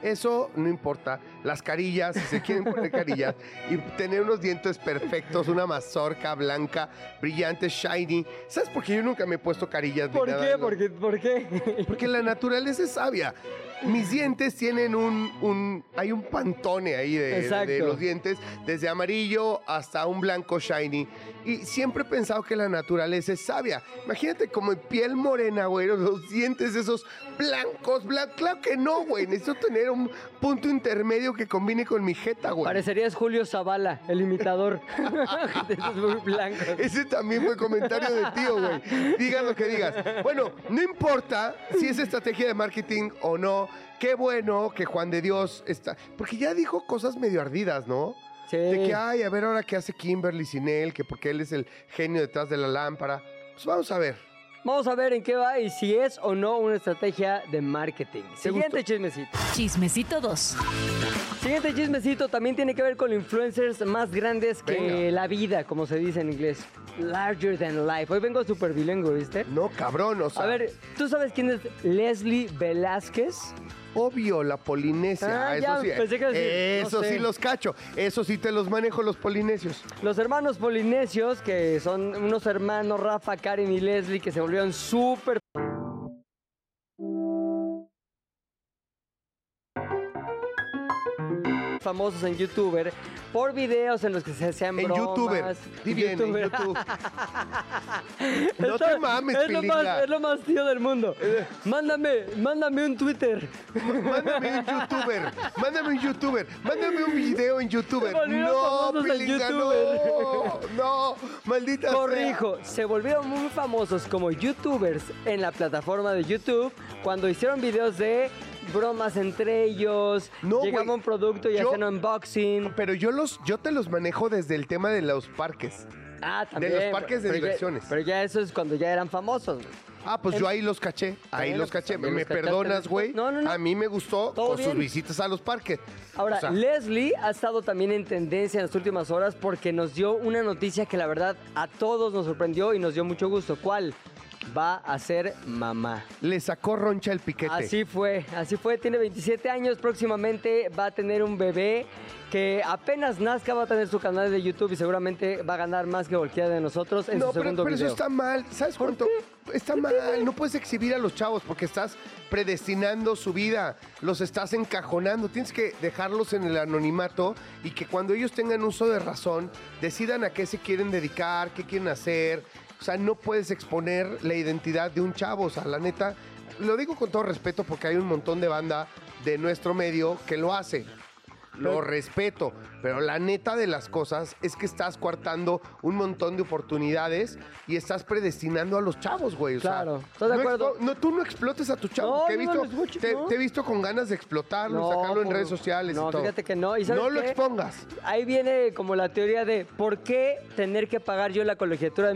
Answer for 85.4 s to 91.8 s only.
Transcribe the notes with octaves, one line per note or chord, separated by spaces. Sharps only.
G2 A#2 D3 E4 A4 F#5
B3 D5
G3 E4
G1
G4
C#2
A#4
B4
G#6
C#4
C6
B4
D#3
F3
C2